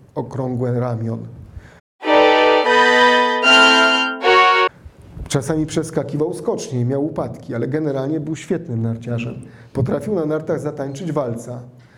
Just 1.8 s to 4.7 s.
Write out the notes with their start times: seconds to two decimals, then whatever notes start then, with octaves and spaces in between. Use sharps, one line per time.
2.03 D#4 G4 A4 B4 D5
2.66 B3 A4 D#5 B5 G6 A6
3.44 A3 C4 E4 F6 G6
4.23 F#4 A#4 C#5